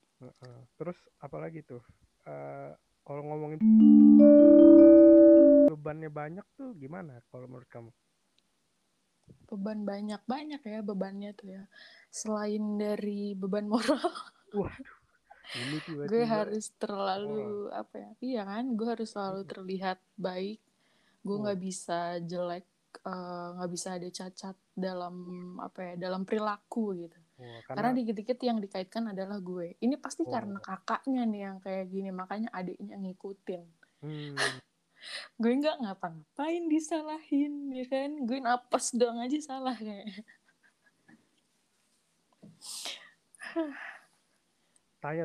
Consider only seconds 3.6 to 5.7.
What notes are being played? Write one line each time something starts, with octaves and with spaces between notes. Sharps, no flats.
A3
D4
D4
D5
E4
E4
D5
D5
D5
C#4